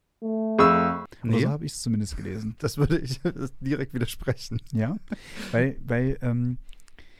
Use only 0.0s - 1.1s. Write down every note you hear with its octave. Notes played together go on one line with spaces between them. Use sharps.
A3
F2 G#4 B5 C#6 E6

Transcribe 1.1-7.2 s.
Nee. so habe ich es zumindest gelesen. Das würde ich direkt widersprechen. Ja, weil, weil ähm,